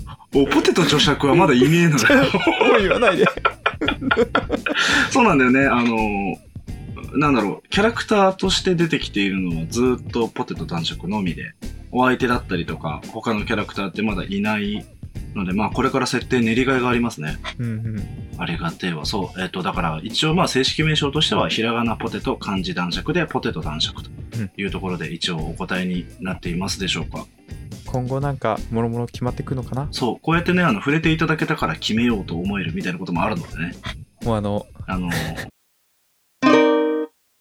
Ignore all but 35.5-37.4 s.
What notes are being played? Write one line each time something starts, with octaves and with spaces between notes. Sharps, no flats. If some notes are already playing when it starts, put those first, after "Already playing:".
C4 D#4 A#4 D5